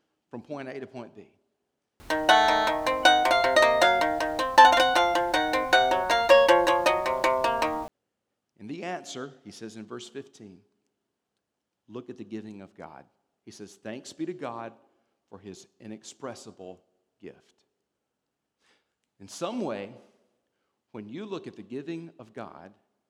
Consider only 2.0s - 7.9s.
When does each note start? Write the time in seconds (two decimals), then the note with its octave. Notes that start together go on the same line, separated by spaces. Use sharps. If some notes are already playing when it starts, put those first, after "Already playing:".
2.10 D#3
2.29 A3 F#5
2.48 D#3
2.67 D#3
2.86 C4
3.05 D#3 F#5
3.25 C3
3.31 F5
3.44 C3
3.56 D#5
3.62 A#3
3.81 F#3 F5
4.01 D#3
4.20 D#3
4.39 C4
4.58 C4 A5
4.65 F#5
4.72 F5
4.77 C4 F#5
4.95 F3 F5
5.15 F3
5.34 D#3 F#5
5.53 C4
5.73 C3 F#5
5.91 F#3
6.10 A#3 F5
6.29 A#3 C#5
6.48 F3 C#5
6.67 F3 C#5
6.86 F#3 D#5
7.06 C3
7.24 C3
7.44 A#3
7.62 D#3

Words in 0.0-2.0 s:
from point A to point B?